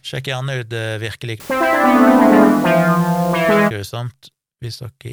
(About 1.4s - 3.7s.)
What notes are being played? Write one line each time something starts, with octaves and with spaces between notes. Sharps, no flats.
C4
E4
D4
B3
A3
A3
G#3
F3
E3
F3
E3
G#3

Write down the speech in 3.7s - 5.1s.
grusomt hvis dere